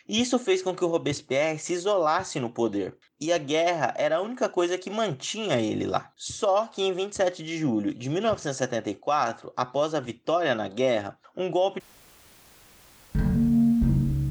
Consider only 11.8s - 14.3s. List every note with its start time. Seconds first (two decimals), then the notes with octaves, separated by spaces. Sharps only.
13.15 D3 A#3
13.81 C#2 D#4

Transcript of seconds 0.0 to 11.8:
E isso fez com que o Robespierre se isolasse no poder. E a guerra era a única coisa que mantinha ele lá. Só que em 27 de julho de 1974, após a vitória na guerra, um golpe